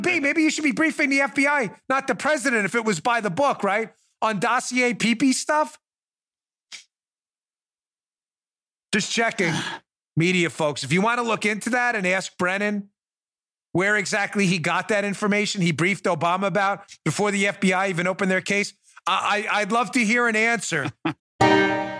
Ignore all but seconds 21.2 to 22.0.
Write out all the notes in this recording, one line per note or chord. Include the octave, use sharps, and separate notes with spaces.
G3 D#4 G4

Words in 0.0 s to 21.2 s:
B. Maybe you should be briefing the FBI, not the president, if it was by the book, right? On dossier PP stuff. Just checking, media folks. If you want to look into that and ask Brennan where exactly he got that information he briefed Obama about before the FBI even opened their case? I, I, would love to hear an answer.